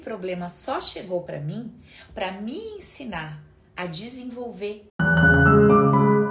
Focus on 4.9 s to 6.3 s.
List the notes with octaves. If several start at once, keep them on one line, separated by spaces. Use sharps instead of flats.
E2 F#6
F#6
C#3
F#6
G#3 E6
C#3 D6
G#3 B5